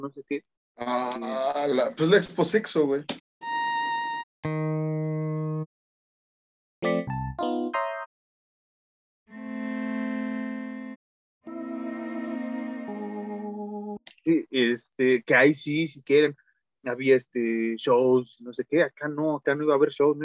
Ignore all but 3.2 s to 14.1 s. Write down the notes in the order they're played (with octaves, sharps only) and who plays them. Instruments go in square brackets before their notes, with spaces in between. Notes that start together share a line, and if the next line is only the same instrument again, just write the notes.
[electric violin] A#5
[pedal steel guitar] D#3
[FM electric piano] F3 A3 C4 D5 B6 C#7
C2 A5
B3 D#4 F4
C#5 E5 A#5 C6 D#6 G6
[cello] A3 C4
[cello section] A#3 C4 D#4 [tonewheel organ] E4
[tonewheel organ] G#3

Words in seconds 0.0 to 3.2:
no sé qué? Ah, la, pues la expo sexo, güey.